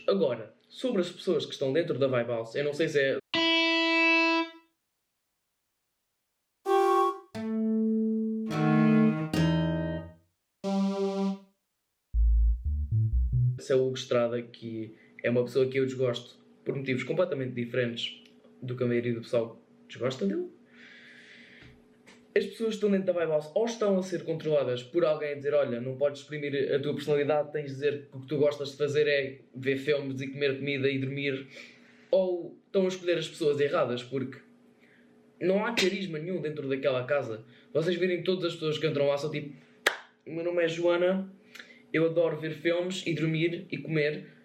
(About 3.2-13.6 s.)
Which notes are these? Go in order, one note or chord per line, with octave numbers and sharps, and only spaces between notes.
E4
F4 G4 C#6
A3
D#3 A3 D4 F#4
E2 D#4
G3
A1
D2
A2
B1
B2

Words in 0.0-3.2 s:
Agora, sobre as pessoas que estão dentro da Vibe House, eu não sei se é,